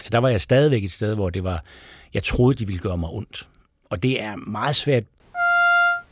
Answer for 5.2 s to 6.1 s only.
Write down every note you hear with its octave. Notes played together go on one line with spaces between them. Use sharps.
F5